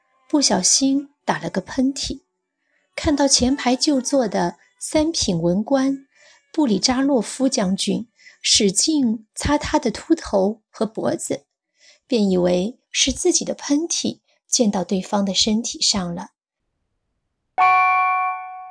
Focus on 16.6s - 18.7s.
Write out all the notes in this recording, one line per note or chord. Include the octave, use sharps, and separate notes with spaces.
F#5 A5 C#6 D7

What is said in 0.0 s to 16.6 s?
不小心打了个喷嚏，看到前排就坐的三品文官布里扎洛夫将军使劲擦他的秃头和脖子，便以为是自己的喷嚏溅到对方的身体上了，